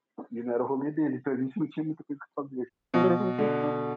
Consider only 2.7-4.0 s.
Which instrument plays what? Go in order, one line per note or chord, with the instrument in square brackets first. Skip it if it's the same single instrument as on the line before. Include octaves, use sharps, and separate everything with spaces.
[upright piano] B2 [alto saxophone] F3
[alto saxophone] F#3
F3
G#3
F#3
[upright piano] D3 [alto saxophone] G#3
[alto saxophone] D4